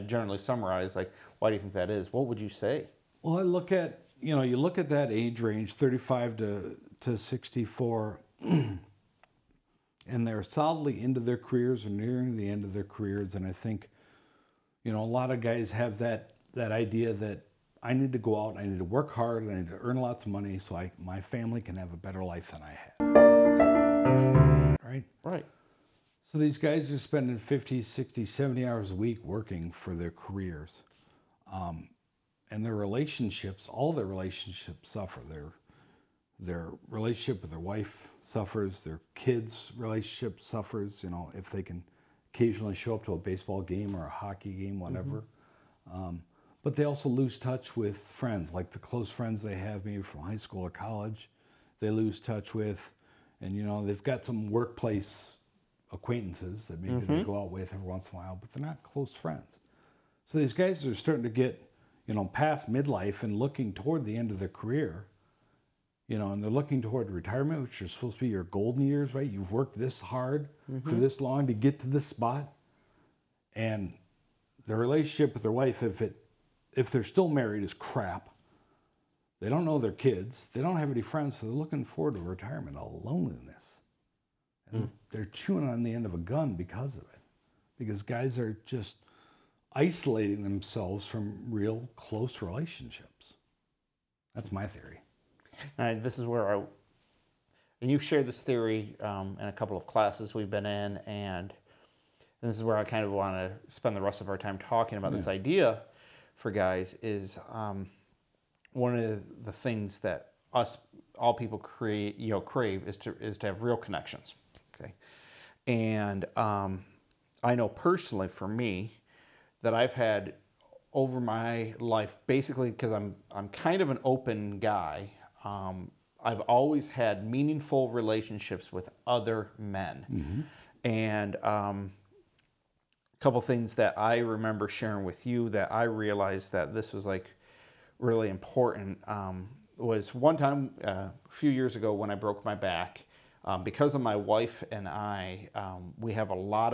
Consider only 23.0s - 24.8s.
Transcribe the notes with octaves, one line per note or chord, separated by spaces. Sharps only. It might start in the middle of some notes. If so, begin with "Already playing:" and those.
Already playing: A#3 D4
A#3 D5
D4
E5
D4
C3
D2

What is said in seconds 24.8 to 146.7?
right? Right. So these guys are spending 50, 60, 70 hours a week working for their careers. Um, and their relationships, all their relationships suffer. Their, their relationship with their wife suffers, their kids' relationship suffers, you know, if they can occasionally show up to a baseball game or a hockey game, whatever. Um, but they also lose touch with friends, like the close friends they have maybe from high school or college. They lose touch with, and you know, they've got some workplace acquaintances that maybe they go out with every once in a while, but they're not close friends. So these guys are starting to get, you know, past midlife and looking toward the end of their career. You know, and they're looking toward retirement, which are supposed to be your golden years, right? You've worked this hard for mm-hmm. this long to get to this spot. And their relationship with their wife, if it if they're still married, is crap. They don't know their kids. They don't have any friends, so they're looking forward to retirement, a loneliness. And mm. they're chewing on the end of a gun because of it. Because guys are just isolating themselves from real close relationships. That's my theory. And this is where I, and you've shared this theory um, in a couple of classes we've been in, and this is where I kind of want to spend the rest of our time talking about this idea for guys is um, one of the things that us all people create you know crave is to is to have real connections okay? And um, i know personally for me that i've had over my life basically because i'm i'm kind of an open guy um, i've always had meaningful relationships with other men and um, a couple things that I remember sharing with you that I realized that this was like really important um, was one time uh, a few years ago when I broke my back. Um, because of my wife and I, um, we have a lot